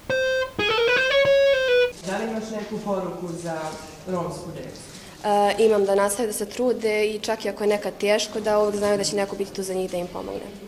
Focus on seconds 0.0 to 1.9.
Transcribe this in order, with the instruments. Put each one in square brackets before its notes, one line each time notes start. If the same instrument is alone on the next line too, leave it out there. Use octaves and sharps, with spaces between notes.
[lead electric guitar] C5
G#4
A4
A#4
B4
C5
C#5
C#5
C5
B4